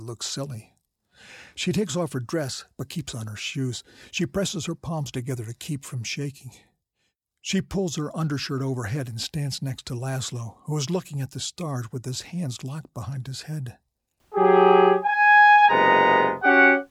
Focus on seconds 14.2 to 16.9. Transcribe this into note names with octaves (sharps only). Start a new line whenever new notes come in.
F#3 G4 G#4
G#5
F#1 C3 G#3 B3 A#5
C#4 F#4 G4 F#5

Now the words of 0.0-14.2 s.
looks silly. She takes off her dress, but keeps on her shoes. She presses her palms together to keep from shaking. She pulls her undershirt overhead and stands next to Laszlo, who is looking at the stars with his hands locked behind his head.